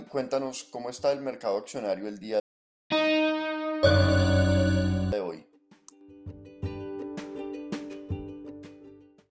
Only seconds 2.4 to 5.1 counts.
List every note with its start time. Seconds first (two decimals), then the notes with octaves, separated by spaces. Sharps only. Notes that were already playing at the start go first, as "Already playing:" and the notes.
2.92 D#4
3.83 G1 F#2 C#5 D5 F#6